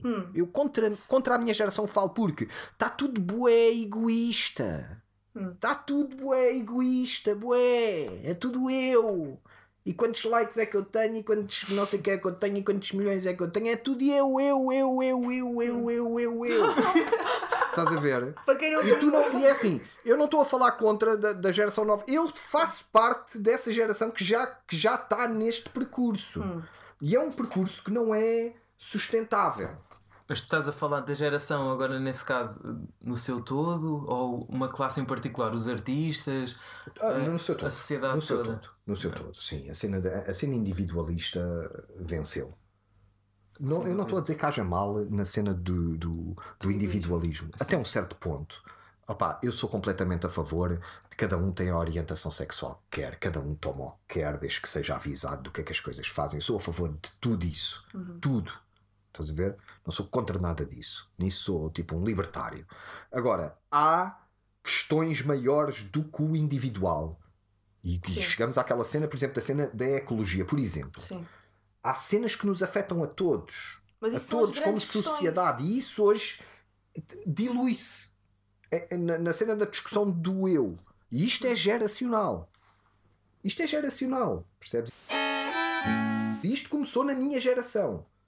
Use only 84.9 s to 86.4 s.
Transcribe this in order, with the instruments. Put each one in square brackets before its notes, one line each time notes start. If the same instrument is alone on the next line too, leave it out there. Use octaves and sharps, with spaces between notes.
[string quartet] C#4 A4 D#5
E4 G5 A6
[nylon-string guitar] A2 A3 [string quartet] C#4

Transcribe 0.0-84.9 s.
Hum. Eu contra, contra a minha geração falo porque está tudo bué egoísta. Hum. Está tudo bué egoísta, bué. É tudo eu. E quantos likes é que eu tenho, e quantos não sei o que é que eu tenho, e quantos milhões é que eu tenho. É tudo eu, eu, eu, eu, eu, eu, eu, eu, eu. Estás a ver? Para quem não E, tu não, e é assim, eu não estou a falar contra da, da geração nova. Eu faço parte dessa geração que já, que já está neste percurso. E é um percurso que não é sustentável. Mas tu estás a falar da geração agora, nesse caso, no seu todo, ou uma classe em particular, os artistas, Ah, a, no seu todo. a sociedade no seu toda? todo. No seu todo, sim. A cena, da- a cena individualista venceu. Não, eu não estou a dizer que haja mal na cena do, do, do individualismo. Até um certo ponto. Opá, eu sou completamente a favor de cada um tem a orientação sexual que quer, cada um toma o que quer, desde que seja avisado do que é que as coisas fazem. Eu sou a favor de tudo isso. Tudo. Estás a ver? Não sou contra nada disso. Nisso sou tipo um libertário. Agora, há questões maiores do que o individual. E, e chegamos àquela cena, por exemplo, da cena da ecologia, por exemplo. Sim. Há cenas que nos afetam a todos. A todos como questões. sociedade. E isso hoje dilui-se É- é na, na cena da discussão do eu. E isto é geracional. Isto é geracional, percebes?